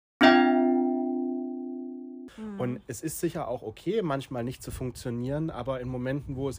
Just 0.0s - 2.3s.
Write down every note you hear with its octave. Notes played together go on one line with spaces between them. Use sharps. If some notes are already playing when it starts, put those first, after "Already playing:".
C4 D4 F4 E5 G5